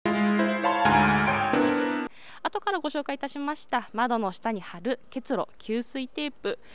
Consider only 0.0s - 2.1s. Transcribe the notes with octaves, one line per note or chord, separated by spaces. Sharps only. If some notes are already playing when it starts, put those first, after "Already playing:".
G#3 E4 F4
E4 C5
C#5 F5 A5 B5 C6
D2 G#2 G#3 G#5 A#5 F6
G#1 C#5 G5 C6 D7
B3 C4 D4 E4 A#4 B4